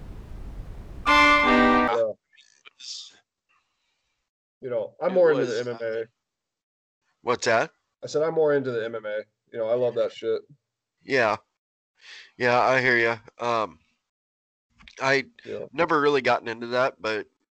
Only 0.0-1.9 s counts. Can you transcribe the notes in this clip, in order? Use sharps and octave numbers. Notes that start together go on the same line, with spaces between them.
D4 C6 D6
B3 D#4 G4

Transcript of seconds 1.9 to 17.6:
But, uh, you know, I'm It more into the uh, MMA. What's that? I said I'm more into the MMA. You know, I love that shit. Yeah. Yeah, I hear you. Um, I Yeah. never really gotten into that, but